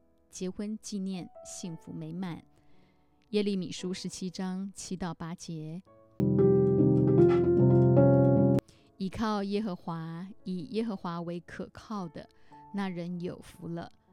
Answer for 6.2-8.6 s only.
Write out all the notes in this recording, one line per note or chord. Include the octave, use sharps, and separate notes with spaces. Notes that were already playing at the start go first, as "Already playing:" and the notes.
Already playing: F2 C3 D#3 G3
F2 G4
C3 D#3 G3
G4
F2 F4
F4
C3 G3
F4
F2 C#4
C3 G3